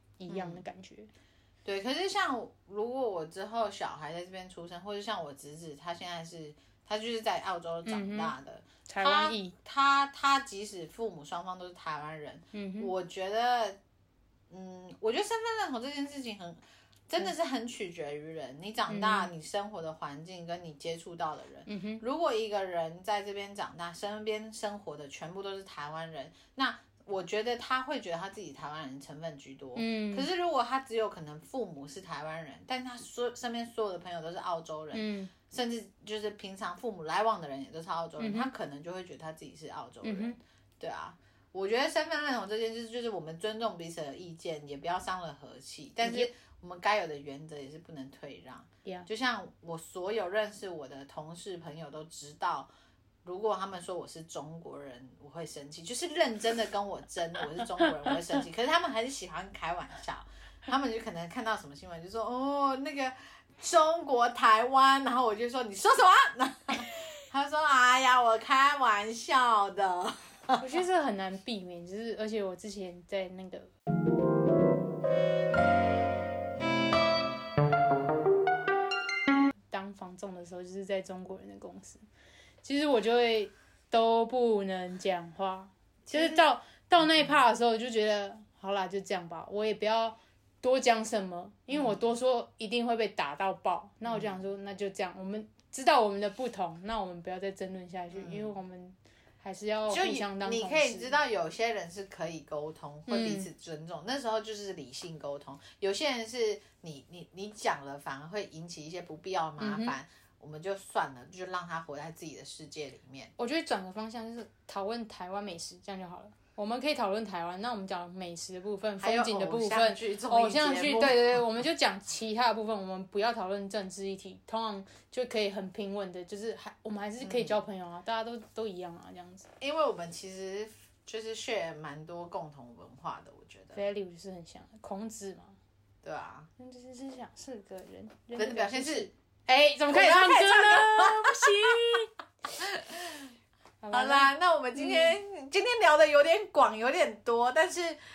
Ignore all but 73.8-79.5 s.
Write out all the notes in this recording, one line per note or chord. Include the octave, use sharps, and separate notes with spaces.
D#3 F3 A3 G#4 F5
B3 E4 F4 G4 A#4
G4 C5
C4 D#4 F4 F#4 C#5 E5
F#3 C4 D4 F#4 A#4 B4
E3 F#4 C5 C#5 D#5
F#2 A#3 D#4 F5 F6
C3 A3 E4
E5 D6
D3
F5
C#3
D#3
G4
F#5
G4
F6
C7
C#4